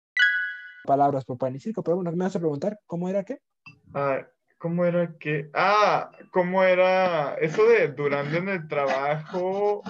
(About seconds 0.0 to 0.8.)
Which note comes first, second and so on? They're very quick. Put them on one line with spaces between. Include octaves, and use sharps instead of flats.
B6 F#6 G#6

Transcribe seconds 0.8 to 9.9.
palabras por pan y circo, pero bueno, me vas a preguntar, ¿cómo era qué? Ah, ¿cómo era que? Ah, ¿cómo era eso de durando en el trabajo